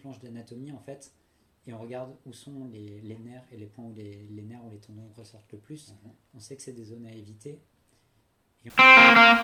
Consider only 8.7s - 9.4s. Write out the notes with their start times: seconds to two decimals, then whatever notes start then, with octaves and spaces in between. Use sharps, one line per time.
8.79 C4
8.97 A#3
9.16 A#3